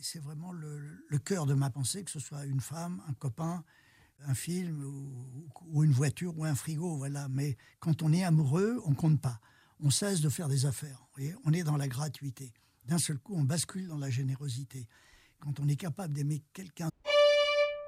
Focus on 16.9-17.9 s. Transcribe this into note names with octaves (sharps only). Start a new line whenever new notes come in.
D5